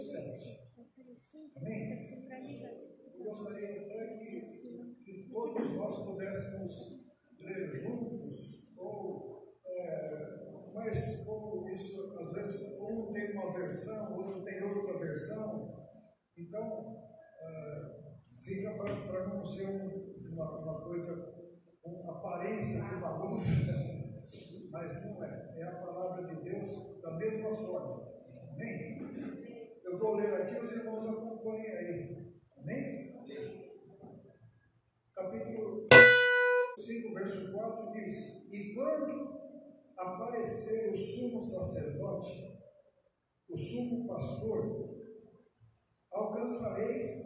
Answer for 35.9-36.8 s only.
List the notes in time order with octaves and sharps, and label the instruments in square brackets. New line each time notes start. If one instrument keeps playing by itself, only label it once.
[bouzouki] B4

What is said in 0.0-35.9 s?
7. Amém? Eu gostaria até que, que todos nós pudéssemos ler juntos, ou, é, mas como isso, às vezes, um tem uma versão, outro tem outra versão, então, é, fica para não ser uma, uma coisa com aparência de bagunça, mas não é. É a palavra de Deus da mesma forma. Amém? Eu vou ler aqui, os irmãos acompanhem aí. Amém? Capítulo